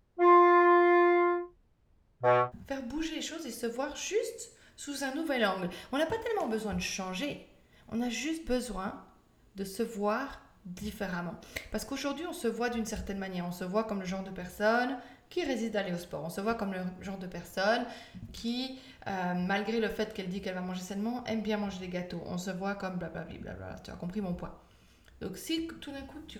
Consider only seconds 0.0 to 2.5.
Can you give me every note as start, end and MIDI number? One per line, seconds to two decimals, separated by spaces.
0.19 1.42 65
2.23 2.40 47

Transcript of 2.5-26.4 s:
faire bouger les choses et se voir juste sous un nouvel angle. On n'a pas tellement besoin de changer, on a juste besoin de se voir différemment. Parce qu'aujourd'hui, on se voit d'une certaine manière. On se voit comme le genre de personne qui résiste d'aller au sport. On se voit comme le genre de personne qui, euh, malgré le fait qu'elle dit qu'elle va manger sainement, aime bien manger des gâteaux. On se voit comme blablabla. Bla bla bla. Tu as compris mon point. Donc si tout d'un coup tu